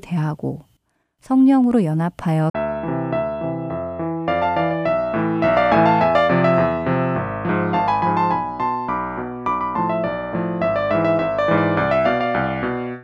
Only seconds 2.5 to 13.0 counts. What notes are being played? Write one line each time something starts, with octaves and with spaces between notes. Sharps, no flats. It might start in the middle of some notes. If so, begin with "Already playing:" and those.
D2 E5
C3 E3
D2 E5
C3 E3
F2 E5
E3
F2 D5 F5
F5 A5
E3 D5 F5
D5
B1 E5
A2 E3
B1 E5
D5 F5
A2 E3 E5 G#5
F5 A5
E2 E5 G#5
D5 F5
C3 F3 D5
E5
E2
C3 F3
G#1
G#2 F3
G#1 F5 A5
G#5 B5
G#2 F3 G#5 B5
A5 C6
B1 G#5 B5
B2 A5 C6
B1 B5 D6
B2
B1 B5 D6
B5 D6
A2 F3 A5 C6
E5
B1 D5
A2 F3
G#1 E5
D5
G#2 E3 E5
E5
G#1 E5
D5
G#2 E3
D5
C2 D5
E5
B2 D5 F5
D5 F5
C2
B2